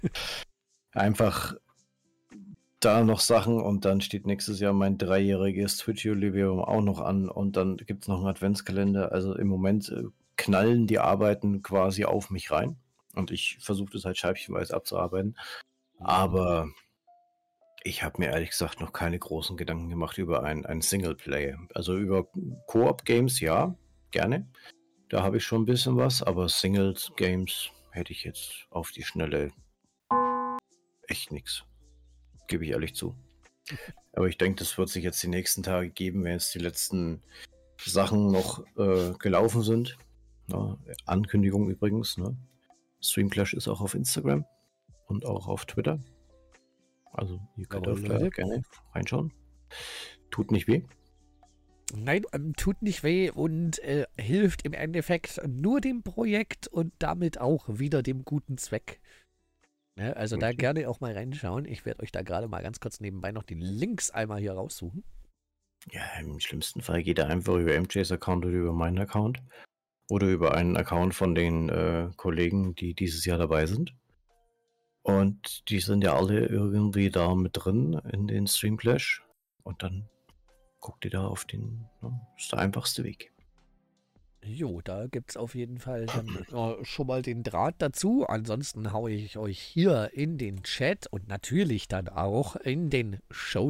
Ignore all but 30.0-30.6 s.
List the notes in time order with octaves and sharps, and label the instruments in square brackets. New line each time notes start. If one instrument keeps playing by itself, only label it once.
[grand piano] B3 [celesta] G#5 C6